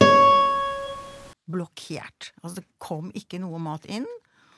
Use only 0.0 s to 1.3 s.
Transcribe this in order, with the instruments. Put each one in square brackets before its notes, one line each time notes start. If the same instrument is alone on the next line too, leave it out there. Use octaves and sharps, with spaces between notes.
[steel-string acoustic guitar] C#5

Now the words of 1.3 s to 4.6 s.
blokkert. Altså det kom ikke noe mat inn,